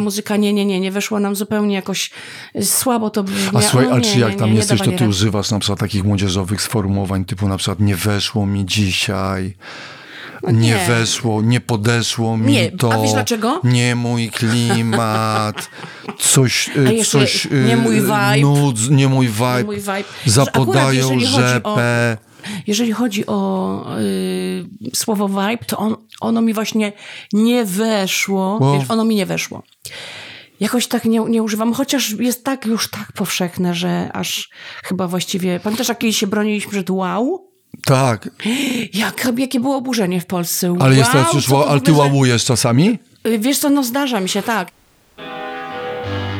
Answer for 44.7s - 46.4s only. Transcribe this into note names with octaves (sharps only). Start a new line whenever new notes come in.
E3 G#3 C4 G4
A2 F#3 B4
G2 B2 F4 G#4